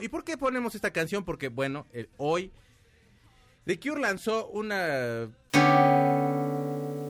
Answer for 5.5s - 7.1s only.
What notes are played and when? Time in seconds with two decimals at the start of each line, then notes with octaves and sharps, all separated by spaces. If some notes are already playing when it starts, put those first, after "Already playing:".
5.54 D3 B3 C#4 G4